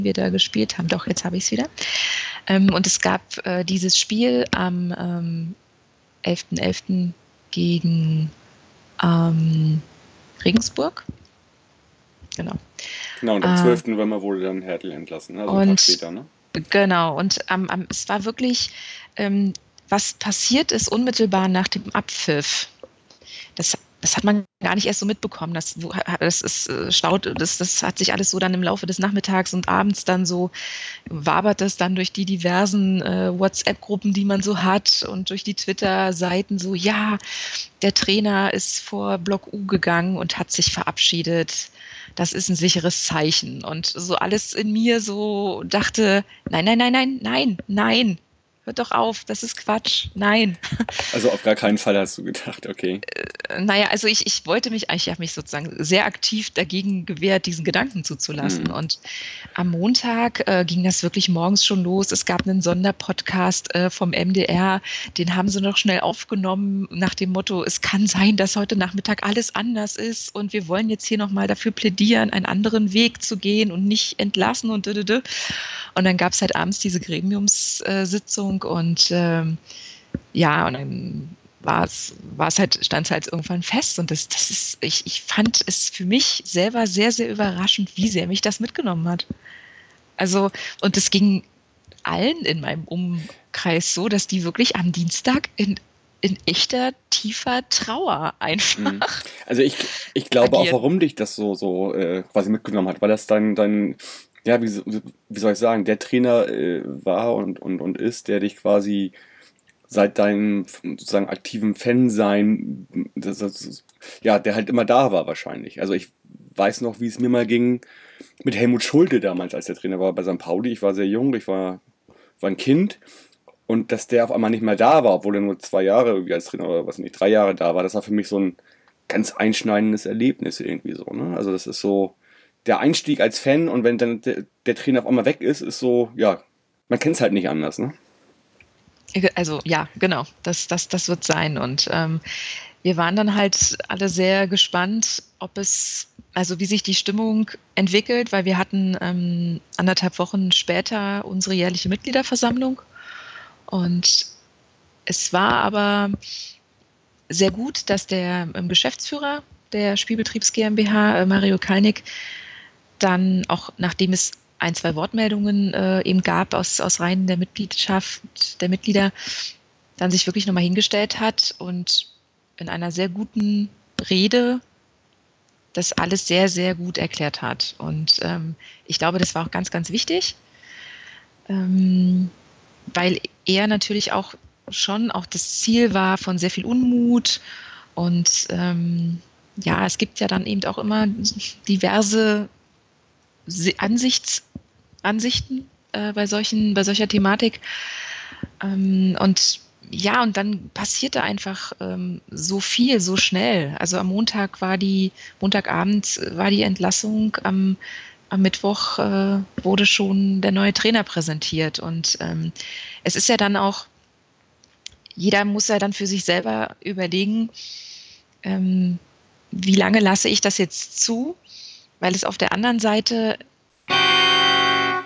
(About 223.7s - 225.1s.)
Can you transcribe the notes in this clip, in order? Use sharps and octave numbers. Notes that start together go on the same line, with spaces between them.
C#4 F#4 G4 G6